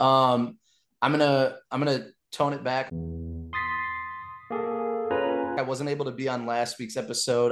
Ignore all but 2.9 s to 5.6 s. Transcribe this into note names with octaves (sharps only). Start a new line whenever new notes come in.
E2
C6 D#6 A6 B6 C7
A#3 G#4 A4
C#4 F4 B4 G#5 A#5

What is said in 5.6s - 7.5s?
I wasn't able to be on last week's episode.